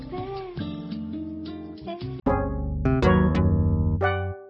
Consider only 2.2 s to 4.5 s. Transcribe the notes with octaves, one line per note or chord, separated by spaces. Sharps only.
G1 D2 C4 C#4 G#4
C3
G1 D#2 F#3 A#4 B4 C#5
F#2
G4 D5 F#5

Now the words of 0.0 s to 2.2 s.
vez.